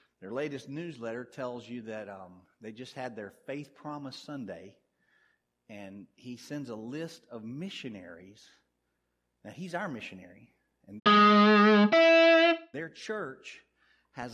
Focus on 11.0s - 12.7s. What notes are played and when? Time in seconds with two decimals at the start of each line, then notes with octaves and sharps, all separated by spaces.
11.06 G#3
11.93 E4